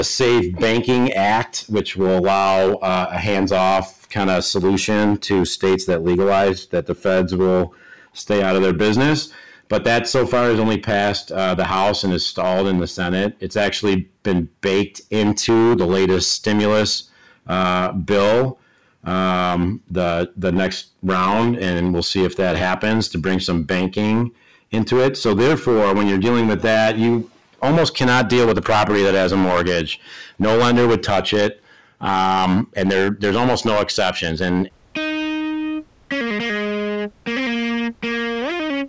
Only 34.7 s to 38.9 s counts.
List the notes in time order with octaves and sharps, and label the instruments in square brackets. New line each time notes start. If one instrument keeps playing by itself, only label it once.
[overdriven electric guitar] D#4
C#4
A#3
G#3
A#3
G#3
A#3
C4
A#3
A#3
F4
D#4
C#4